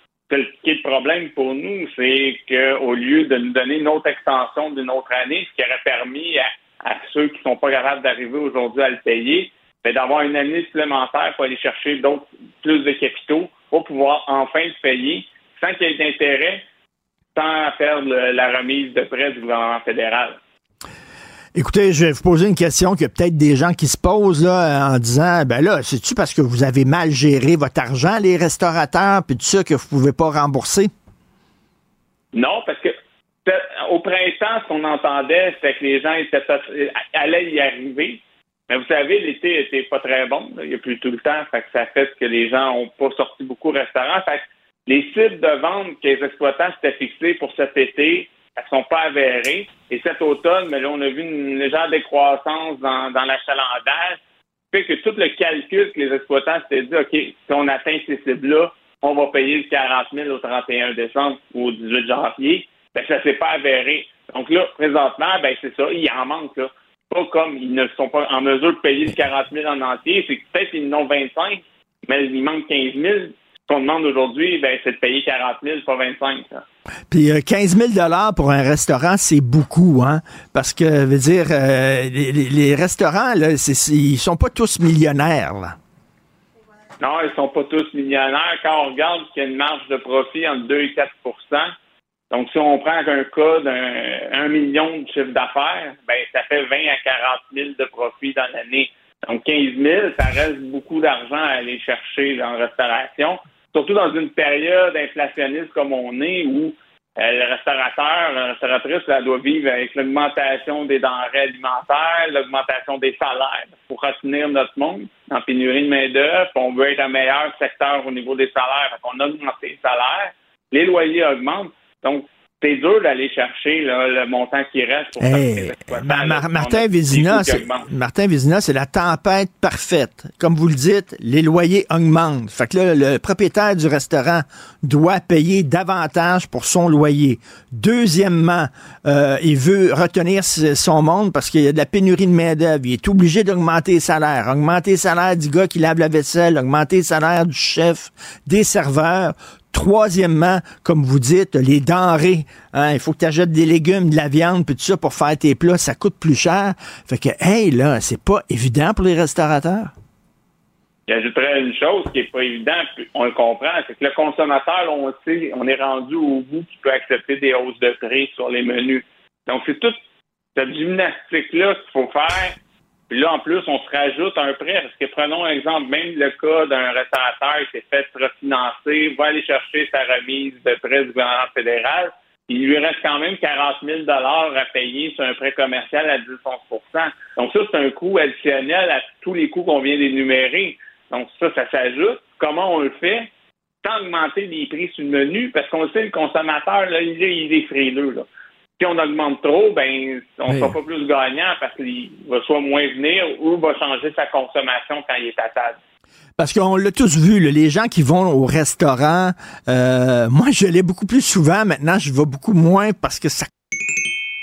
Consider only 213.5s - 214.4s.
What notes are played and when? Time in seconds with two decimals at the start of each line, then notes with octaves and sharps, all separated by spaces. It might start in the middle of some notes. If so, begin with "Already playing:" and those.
213.72 C#7
213.80 D#7
213.89 E7
213.97 C#7
214.05 G7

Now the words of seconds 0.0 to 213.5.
Le problème pour nous, c'est qu'au lieu de nous donner une autre extension d'une autre année, ce qui aurait permis à à ceux qui ne sont pas capables d'arriver aujourd'hui à le payer, ben, d'avoir une année supplémentaire pour aller chercher d'autres plus de capitaux pour pouvoir enfin le payer sans qu'il y ait d'intérêt, sans perdre la remise de prêt du gouvernement fédéral. Écoutez, je vais vous poser une question que peut-être des gens qui se posent là, en disant ben là, c'est-tu parce que vous avez mal géré votre argent, les restaurateurs, puis tout ça, que vous ne pouvez pas rembourser? Non, parce que au printemps, ce qu'on entendait, c'était que les gens étaient, allaient y arriver. Mais vous savez, l'été était pas très bon. Il n'y a plus tout le temps. Fait que ça fait que les gens n'ont pas sorti beaucoup au restaurant. Fait les cibles de vente que les exploitants s'étaient fixés pour cet été, elles sont pas avérées. Et cet automne, mais là, on a vu une légère décroissance dans, dans l'achalandage. Fait que tout le calcul que les exploitants s'étaient dit, OK, si on atteint ces cibles-là, on va payer le 40 000 au 31 décembre ou au 18 janvier ben, ça s'est pas avéré. Donc là, présentement, ben, c'est ça, il en manque, là. Pas comme ils ne sont pas en mesure de payer le 40 000 en entier, c'est peut-être qu'ils n'ont 25, mais il manque 15 000. Ce qu'on demande aujourd'hui, ben, c'est de payer 40 000, pas 25. Puis 15 000 dollars pour un restaurant, c'est beaucoup, hein? Parce que, veut dire, euh, les, restaurants, là, ils sont pas tous millionnaires, là. Non, ils sont pas tous millionnaires. Quand on regarde qu'il y a une marge de profit entre 2 et 4% donc, si on prend un cas d'un million de chiffre d'affaires, ben, ça fait 20 à 40 000 de profit dans l'année. Donc, 15 000, ça reste beaucoup d'argent à aller chercher dans la restauration, surtout dans une période inflationniste comme on est, où euh, le restaurateur, la restauratrice, elle doit vivre avec l'augmentation des denrées alimentaires, l'augmentation des salaires pour retenir notre monde en pénurie de main-d'œuvre. On veut être un meilleur secteur au niveau des salaires. On a augmenté les salaires, les loyers augmentent. Donc, c'est dur d'aller chercher le montant qui reste pour hey, Martin Vézina, Martin Vézina, c'est la tempête parfaite. Comme vous le dites, les loyers augmentent. Fait que là, le propriétaire du restaurant doit payer davantage pour son loyer. Deuxièmement, euh, il veut retenir son monde parce qu'il y a de la pénurie de main-d'œuvre. Il est obligé d'augmenter les salaires. Augmenter les salaires du gars qui lave la vaisselle, augmenter les salaires du chef, des serveurs. Troisièmement, comme vous dites, les denrées. Hein, il faut que tu achètes des légumes, de la viande, puis tout ça pour faire tes plats, ça coûte plus cher. Fait que, hey, là, c'est pas évident pour les restaurateurs. J'ajouterais une chose qui n'est pas évidente, on le comprend, c'est que le consommateur, on sait, on est rendu au bout qui peut accepter des hausses de prix sur les menus. Donc, c'est toute cette gymnastique-là qu'il faut faire puis là, en plus, on se rajoute un prêt, parce que prenons un exemple, même le cas d'un restaurateur qui s'est fait refinancer, va aller chercher sa remise de prêt du gouvernement fédéral, il lui reste quand même 40 000 à payer sur un prêt commercial à 10% Donc ça, c'est un coût additionnel à tous les coûts qu'on vient d'énumérer. Donc ça, ça s'ajoute. Comment on le fait? Sans augmenter les prix sur le menu, parce qu'on sait, le consommateur, là, il est, il est frileux. Là. Si on augmente trop, ben on ne sera pas plus gagnant parce qu'il va soit moins venir ou va changer sa consommation quand il est à table. Parce qu'on l'a tous vu, là, les gens qui vont au restaurant, euh, moi je l'ai beaucoup plus souvent, maintenant je vais beaucoup moins parce que ça